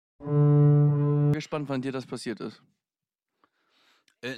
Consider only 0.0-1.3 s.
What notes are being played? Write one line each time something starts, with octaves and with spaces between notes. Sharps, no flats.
D3
D3